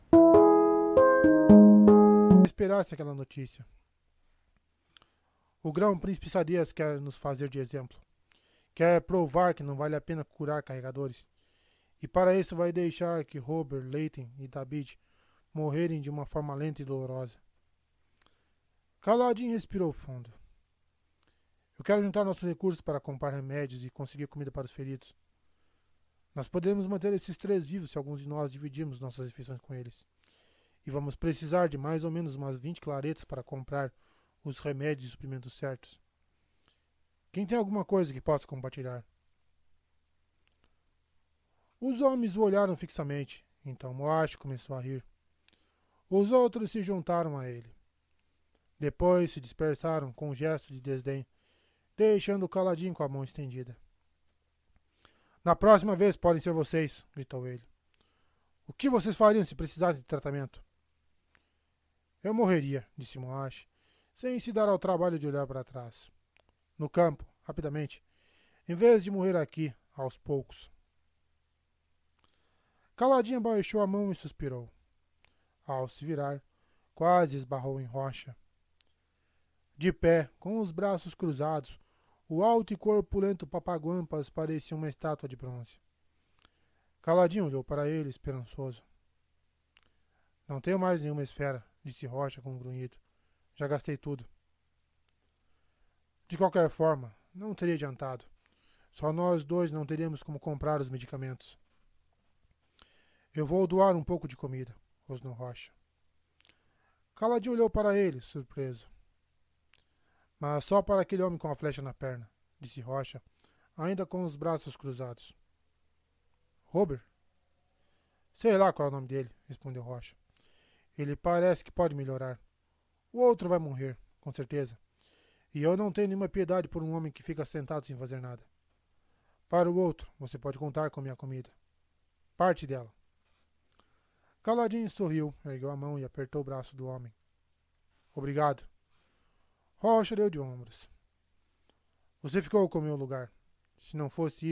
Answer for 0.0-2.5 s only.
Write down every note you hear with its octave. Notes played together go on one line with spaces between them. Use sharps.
E4
G#4
C5
D#4
G#3
G#4
F#3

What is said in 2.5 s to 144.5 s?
esperasse aquela notícia. O grão príncipe Sadias quer nos fazer de exemplo. Quer provar que não vale a pena curar carregadores. E para isso vai deixar que Robert, Leighton e David morrerem de uma forma lenta e dolorosa. Caladinho respirou fundo. Eu quero juntar nossos recursos para comprar remédios e conseguir comida para os feridos. Nós podemos manter esses três vivos se alguns de nós dividirmos nossas refeições com eles. E vamos precisar de mais ou menos umas 20 claretas para comprar os remédios e suprimentos certos. Quem tem alguma coisa que possa compartilhar? Os homens o olharam fixamente, então Moash começou a rir. Os outros se juntaram a ele. Depois se dispersaram com um gesto de desdém, deixando-o caladinho com a mão estendida. Na próxima vez podem ser vocês, gritou ele. O que vocês fariam se precisassem de tratamento? Eu morreria, disse Moash, sem se dar ao trabalho de olhar para trás no campo, rapidamente, em vez de morrer aqui, aos poucos. Caladinha baixou a mão e suspirou. Ao se virar, quase esbarrou em rocha. De pé, com os braços cruzados, o alto e corpulento papaguampas parecia uma estátua de bronze. Caladinho olhou para ele, esperançoso. Não tenho mais nenhuma esfera, disse Rocha com um grunhido. Já gastei tudo. De qualquer forma, não teria adiantado. Só nós dois não teríamos como comprar os medicamentos. Eu vou doar um pouco de comida, rosnou Rocha. Caladinho olhou para ele, surpreso. Mas só para aquele homem com a flecha na perna, disse Rocha, ainda com os braços cruzados. Robert? Sei lá qual é o nome dele, respondeu Rocha. Ele parece que pode melhorar. O outro vai morrer, com certeza. E eu não tenho nenhuma piedade por um homem que fica sentado sem fazer nada. Para o outro, você pode contar com minha comida. Parte dela. Caladinho sorriu, ergueu a mão e apertou o braço do homem. Obrigado. Rocha deu de ombros. Você ficou com meu lugar. Se não fosse